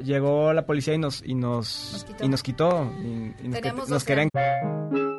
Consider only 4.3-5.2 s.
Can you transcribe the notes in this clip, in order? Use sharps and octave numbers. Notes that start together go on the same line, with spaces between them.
C3 C#5 F5 A6 C7 C#7
D#3 G#3
C#4 G#4 E6 E7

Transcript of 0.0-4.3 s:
llegó la policía y nos y nos, Nos quitó. y nos quitó y, y nos, Teníamos que- nos 12 querían